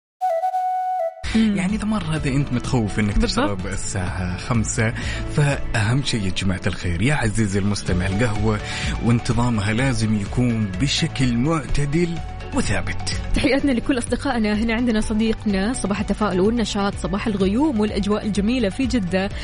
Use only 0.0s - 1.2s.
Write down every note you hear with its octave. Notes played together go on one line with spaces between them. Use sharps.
F#5
E5
F#5
F#5
E5